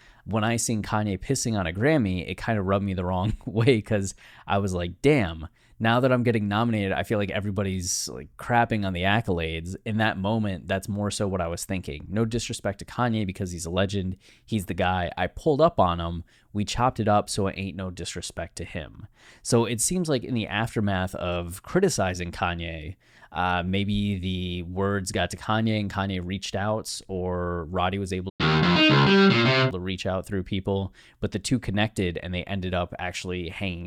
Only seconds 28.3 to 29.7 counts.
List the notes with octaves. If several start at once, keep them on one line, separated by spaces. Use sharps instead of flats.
D#2
F2
D#4
C#2
G3
A#2
C3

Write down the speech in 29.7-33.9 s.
to reach out through people, but the two connected and they ended up actually hanging